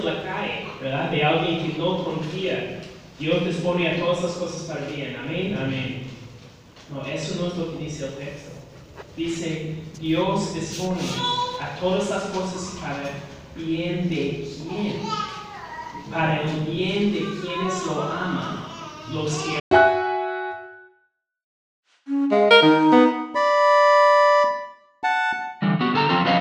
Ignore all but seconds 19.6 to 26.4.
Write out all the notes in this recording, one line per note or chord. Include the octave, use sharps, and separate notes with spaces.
F#4 E5 G#5 F#6
C#4
G#3 F5
A#4 D#5
D#3 D#4
B3
D5 B5
F#5 A5
D3 E3 G3
B3 F#4 G4
D3 A4 G#5 A#5
F3 C4 F4 A4
F3 F#3 C#4 B4 D#5 F5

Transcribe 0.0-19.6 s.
en la calle, ¿verdad? De alguien que no confía. Dios dispone a todas las cosas para bien. Amén, amén. No, eso no es lo que dice el texto. Dice, Dios dispone a todas las cosas para bien de quién. Para el bien de quienes lo aman, los que